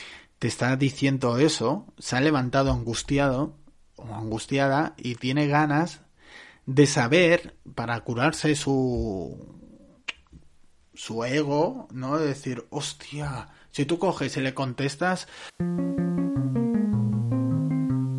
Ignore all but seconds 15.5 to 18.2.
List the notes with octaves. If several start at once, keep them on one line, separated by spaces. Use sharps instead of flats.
F3
C#4
F3
C#4
C3
A#3
G#3
A#2
A#2
C4
D#3
C4
C3